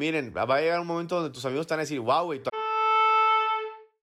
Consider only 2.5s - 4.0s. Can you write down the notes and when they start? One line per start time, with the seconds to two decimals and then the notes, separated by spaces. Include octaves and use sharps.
2.53 A4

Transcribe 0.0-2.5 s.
Miren, va a llegar un momento donde tus amigos van a decir, wow, güey, tu